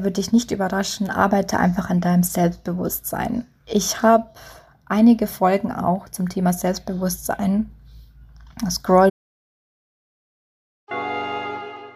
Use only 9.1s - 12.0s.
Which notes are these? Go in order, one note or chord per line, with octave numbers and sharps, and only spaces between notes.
G2 B2 F#4 G#4 F5